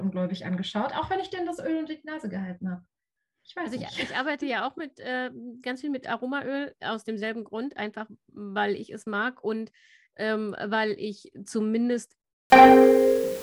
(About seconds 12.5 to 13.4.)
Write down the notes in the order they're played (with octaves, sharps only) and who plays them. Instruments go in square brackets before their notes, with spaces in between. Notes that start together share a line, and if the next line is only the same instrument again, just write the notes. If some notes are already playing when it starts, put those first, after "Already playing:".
[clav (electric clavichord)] C4 [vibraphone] G#4 A#4 C5 [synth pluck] G5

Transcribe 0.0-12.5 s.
ungläubig angeschaut, auch wenn ich denen das Öl unter die Nase gehalten habe. Ich weiß also nicht. Ich, ich arbeite ja auch mit äh, ganz viel mit Aromaöl aus demselben Grund, einfach weil ich es mag und ähm, weil ich zumindest